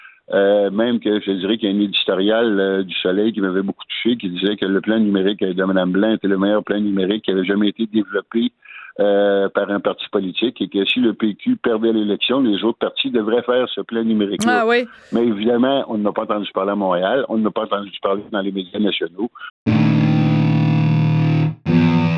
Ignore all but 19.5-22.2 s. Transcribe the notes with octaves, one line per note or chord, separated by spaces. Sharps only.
A#2 D#3 A3 D4
E2 G#2 F3 B3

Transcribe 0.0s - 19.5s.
Euh, même que je dirais qu'il y a un éditorial euh, du Soleil qui m'avait beaucoup touché, qui disait que le plan numérique de Mme Blanc était le meilleur plan numérique qui avait jamais été développé euh, par un parti politique et que si le PQ perdait l'élection, les autres partis devraient faire ce plan numérique. Ah oui. Mais évidemment, on n'a pas entendu parler à Montréal, on n'a pas entendu parler dans les médias nationaux.